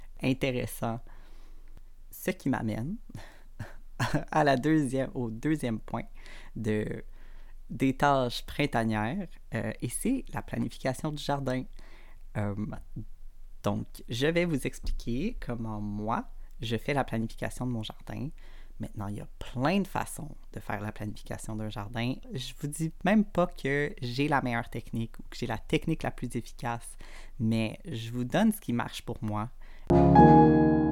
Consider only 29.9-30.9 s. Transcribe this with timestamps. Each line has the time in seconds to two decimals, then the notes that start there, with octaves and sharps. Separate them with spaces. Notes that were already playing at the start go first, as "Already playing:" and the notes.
Already playing: C#2 C#3 F3
30.15 D#2 D#3 G#5